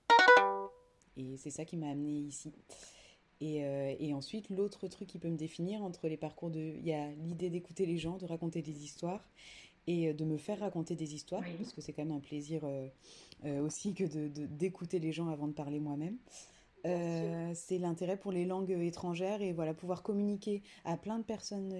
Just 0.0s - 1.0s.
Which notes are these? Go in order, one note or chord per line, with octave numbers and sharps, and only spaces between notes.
A#4
F#4
B4
G3